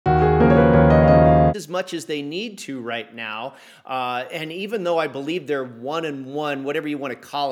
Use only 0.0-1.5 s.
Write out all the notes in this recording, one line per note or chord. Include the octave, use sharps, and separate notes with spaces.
D#2 F#4
G#4
C#3 F3 A#3 A#4
C#5
B4
D#2 C#5
D#5
F5
C#3 F3 A#3 D#5
F5
F5